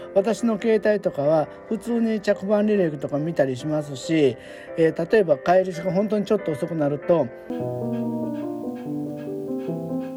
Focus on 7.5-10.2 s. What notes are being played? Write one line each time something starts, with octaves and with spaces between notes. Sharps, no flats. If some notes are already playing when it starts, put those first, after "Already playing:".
Already playing: B3 E4
B2
A#3
D#4
D4
F4
B3
D3
D4
G4
C4
E3
C4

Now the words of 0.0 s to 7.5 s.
私の携帯とかは普通に着番履歴とか見たりしますし、えー、例えば帰りしが本当にちょっと遅くなると